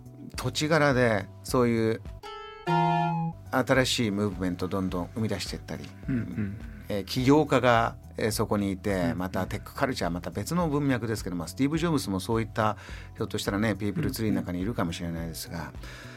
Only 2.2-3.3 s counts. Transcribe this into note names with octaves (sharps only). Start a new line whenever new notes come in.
G#4 A4
E3 F4 G#5 A#5 C6